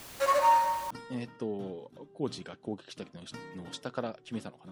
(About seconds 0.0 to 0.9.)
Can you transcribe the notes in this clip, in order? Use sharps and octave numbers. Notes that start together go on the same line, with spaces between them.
C#5
C#6
D5
A#5